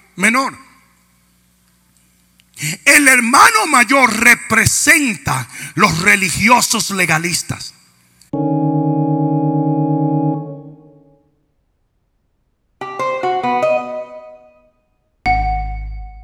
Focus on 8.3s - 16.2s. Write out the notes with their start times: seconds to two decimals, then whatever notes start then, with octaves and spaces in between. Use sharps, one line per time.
8.33 D3 D#3 C#4
12.81 G4
12.99 C5
13.23 F#4
13.43 B3
13.62 D#5
15.26 G#1 F#5